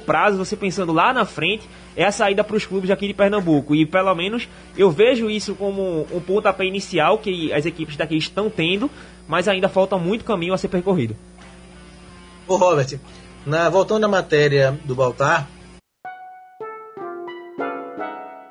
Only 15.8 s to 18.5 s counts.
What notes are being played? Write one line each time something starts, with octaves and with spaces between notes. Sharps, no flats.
F#5
A4
F4 G4
B5
C#4 G4 A4 B4 F5
D#4 G#4 E5 F#5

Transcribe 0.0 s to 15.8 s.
prazo, você pensando lá na frente, é a saída para os clubes aqui de Pernambuco. E pelo menos eu vejo isso como um pontapé inicial que as equipes daqui estão tendo, mas ainda falta muito caminho a ser percorrido. Ô Robert, na, voltando à matéria do Baltar,